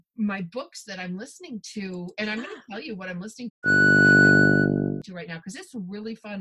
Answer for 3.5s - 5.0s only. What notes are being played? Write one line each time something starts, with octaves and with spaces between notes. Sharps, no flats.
G1 F#6